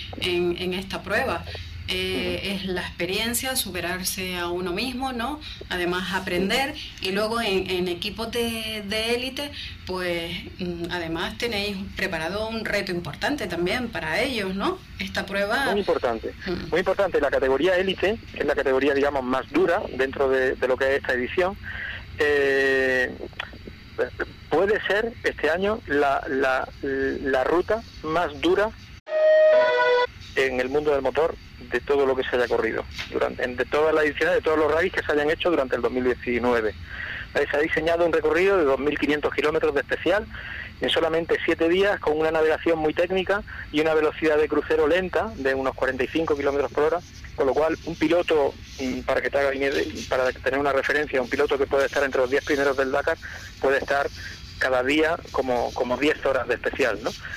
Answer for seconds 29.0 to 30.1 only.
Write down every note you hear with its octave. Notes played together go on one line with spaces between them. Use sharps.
D#5
B4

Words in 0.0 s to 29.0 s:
en, en esta prueba. Eh, es la experiencia, superarse a uno mismo, ¿no? Además aprender y luego en, equipos de élite, pues mm, además tenéis preparado un reto importante también para ellos, ¿no? Esta prueba... Muy importante, mm. muy importante. La categoría élite, que es la categoría, digamos, más dura dentro de, lo que es esta edición, eh, puede ser este año la, la, la ruta más dura